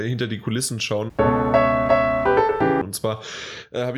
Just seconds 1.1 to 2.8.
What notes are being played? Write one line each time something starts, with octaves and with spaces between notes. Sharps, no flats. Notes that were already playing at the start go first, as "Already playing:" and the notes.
C#2 B2 A4 C#5
C#5 E5
C#5 E5
G4 B4
A4
A4
C#3 E3 G4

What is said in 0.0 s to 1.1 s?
äh, hinter die Kulissen schauen.